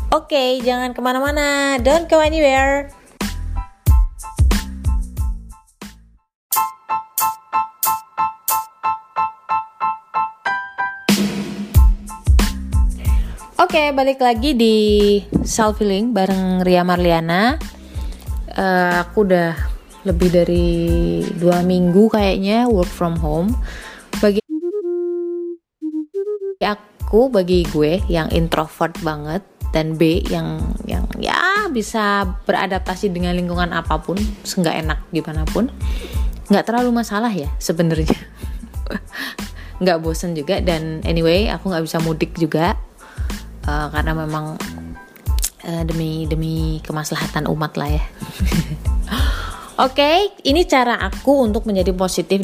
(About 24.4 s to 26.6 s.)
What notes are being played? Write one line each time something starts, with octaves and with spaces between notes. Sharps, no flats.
D#4
F4
G#4
F4
D#4
D#4
G4
G#4
G4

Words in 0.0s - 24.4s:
Oke, okay, jangan ke mana-mana. Don't go anywhere. Oke, balik lagi di self healing bareng Ria Marliana. Uh, aku udah lebih dari dua minggu kayaknya work from home. Bagi